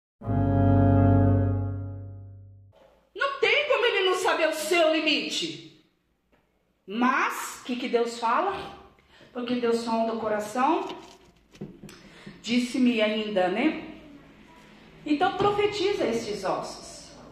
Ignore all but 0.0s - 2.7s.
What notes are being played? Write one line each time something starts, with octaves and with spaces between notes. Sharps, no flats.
G1 C#3